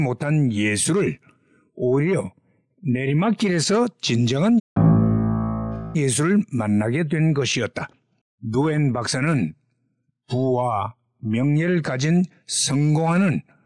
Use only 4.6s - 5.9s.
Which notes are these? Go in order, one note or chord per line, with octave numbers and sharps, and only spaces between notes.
A1